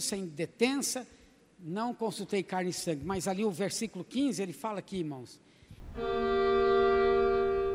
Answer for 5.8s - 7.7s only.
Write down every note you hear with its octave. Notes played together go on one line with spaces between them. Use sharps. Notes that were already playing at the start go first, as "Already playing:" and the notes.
A#3 G4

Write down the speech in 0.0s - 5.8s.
sem detença não consultei carne e sangue, mas ali o versículo 15, ele fala aqui, irmãos.